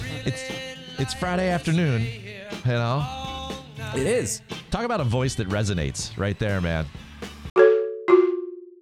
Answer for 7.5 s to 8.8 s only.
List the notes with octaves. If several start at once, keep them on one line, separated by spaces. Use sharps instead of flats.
F#4 A4 C#5
F4 F#4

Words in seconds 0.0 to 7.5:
it's it's Friday afternoon, you know. It is. Talk about a voice that resonates right there, man.